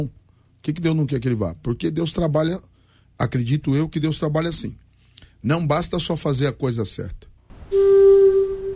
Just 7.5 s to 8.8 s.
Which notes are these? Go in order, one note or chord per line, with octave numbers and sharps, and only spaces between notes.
G4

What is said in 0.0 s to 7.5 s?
O que, que Deus não quer que ele vá? Porque Deus trabalha, acredito eu que Deus trabalha assim. Não basta só fazer a coisa certa.